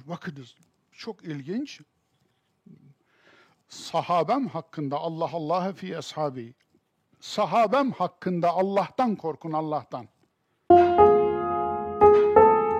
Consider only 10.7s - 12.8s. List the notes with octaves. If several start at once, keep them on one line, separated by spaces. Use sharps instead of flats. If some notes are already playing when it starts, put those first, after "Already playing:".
Already playing: F4
G#4
G#4
A4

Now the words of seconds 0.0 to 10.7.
Bakınız, çok ilginç. Sahabem hakkında Allah Allah fi ashabi. Sahabem hakkında Allah'tan korkun Allah'tan.